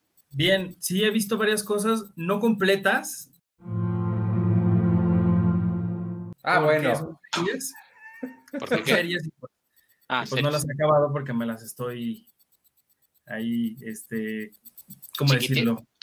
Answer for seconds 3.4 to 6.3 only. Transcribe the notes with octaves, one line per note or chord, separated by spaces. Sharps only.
F#2 A2 F3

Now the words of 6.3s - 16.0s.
Ah, bueno. Series, ¿Por qué? series y pues, ah, pues no las he acabado porque me las estoy ahí, este, ¿cómo decirlo?